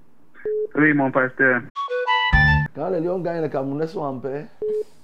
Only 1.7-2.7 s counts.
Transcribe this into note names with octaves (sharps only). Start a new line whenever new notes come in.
C#6
B4
A5 B5
D2 G5 A6
A5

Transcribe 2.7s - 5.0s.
Quand les Lions gagnent, les Camerounais sont en paix.